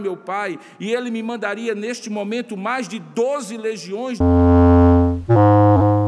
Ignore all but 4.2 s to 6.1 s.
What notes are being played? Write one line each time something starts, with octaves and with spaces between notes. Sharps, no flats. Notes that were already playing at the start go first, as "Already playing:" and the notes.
Already playing: F2
A#2
G#2
F#2
G#2